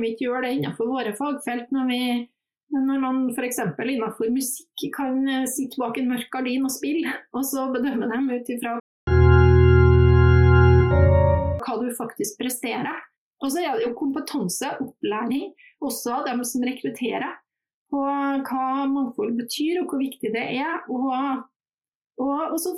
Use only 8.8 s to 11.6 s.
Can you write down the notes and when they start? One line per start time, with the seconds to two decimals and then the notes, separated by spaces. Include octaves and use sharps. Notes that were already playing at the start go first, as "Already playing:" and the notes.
9.07 E2 B2 F#4 G#5 C6 F6
10.91 F2 A2 C#3 C#5 D5 A#5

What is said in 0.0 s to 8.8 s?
vi ikke gjøre det innenfor våre fagfelt når vi når man f.eks. innenfor musikk kan eh, sitte bak en mørk gardin og spille, og så bedømme dem ut ifra